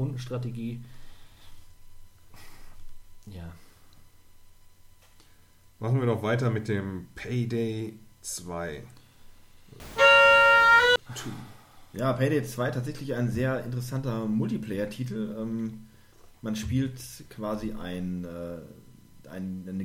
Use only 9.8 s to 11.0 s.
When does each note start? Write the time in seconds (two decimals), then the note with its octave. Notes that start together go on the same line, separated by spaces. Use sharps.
9.98 A#4 C#5
10.80 B4